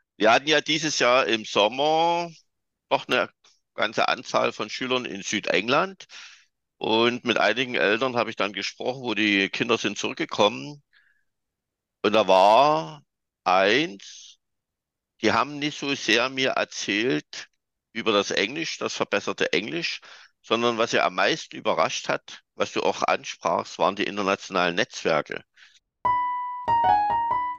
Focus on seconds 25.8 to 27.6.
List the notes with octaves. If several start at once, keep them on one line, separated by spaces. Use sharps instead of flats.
B5
A#5
F#5
G#5
A#5
B5